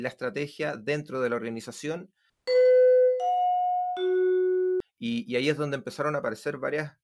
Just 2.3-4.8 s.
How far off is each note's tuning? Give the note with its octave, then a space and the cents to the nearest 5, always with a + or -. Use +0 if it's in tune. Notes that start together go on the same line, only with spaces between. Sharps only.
B4 +40
F#5 -40
F#4 -10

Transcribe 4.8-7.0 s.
y, ahí es donde empezaron a aparecer varias,